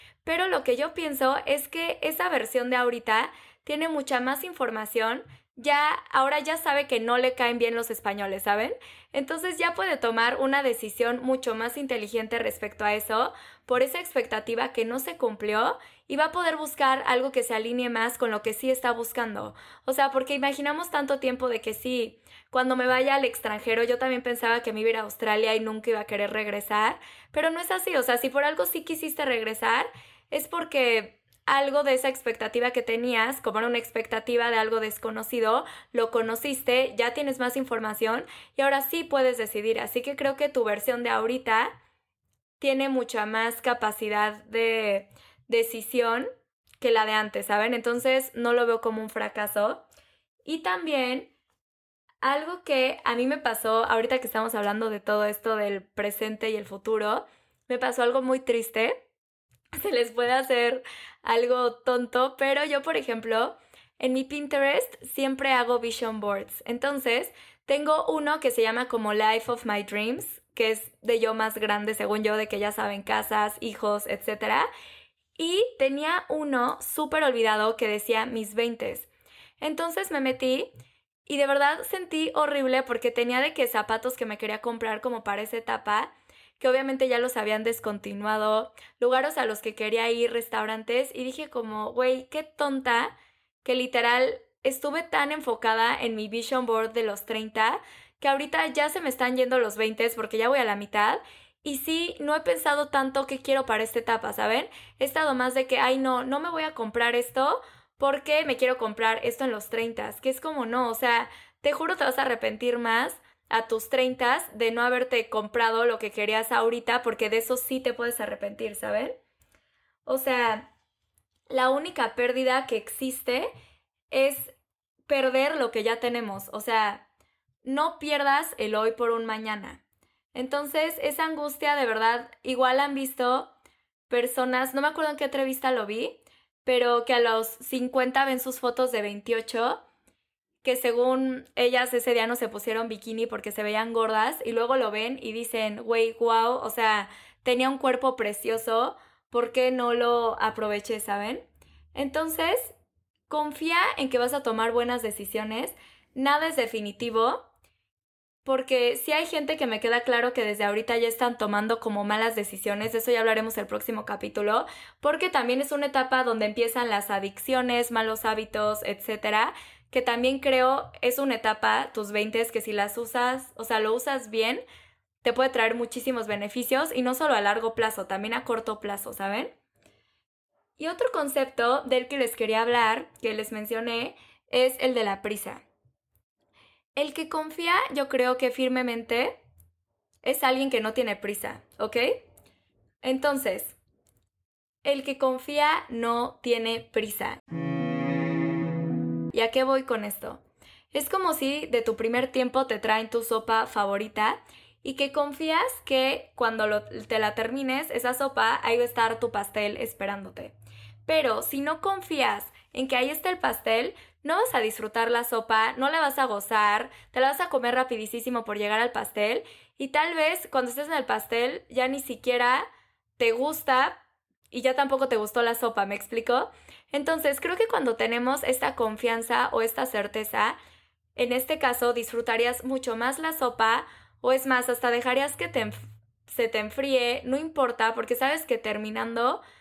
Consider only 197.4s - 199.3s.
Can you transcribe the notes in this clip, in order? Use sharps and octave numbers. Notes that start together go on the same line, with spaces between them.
C#3 E3
B3
E3
E4
E3
B3